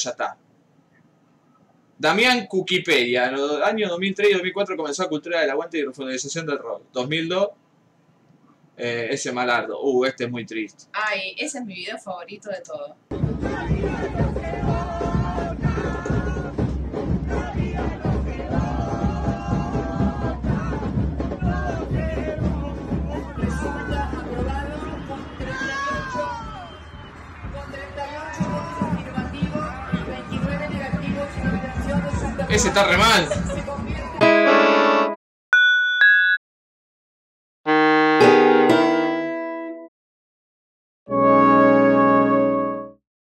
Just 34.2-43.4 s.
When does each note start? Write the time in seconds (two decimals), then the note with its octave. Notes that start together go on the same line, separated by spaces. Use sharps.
34.21 G#3 E4
34.46 A3 C#4 D4
35.53 F#6
36.01 G#6
37.67 D#3
38.20 B3 G4 G#4
38.69 E4
41.10 B1 G#3 C#4 D#4 C#5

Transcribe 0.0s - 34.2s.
y ya está. Damián Wikipedia, en los años 2003 y 2004 comenzó la cultura del aguante y profundalización del rock. 2002, eh, ese malardo. Uh, este es muy triste. Ay, ese es mi video favorito de todo. Ese está re mal.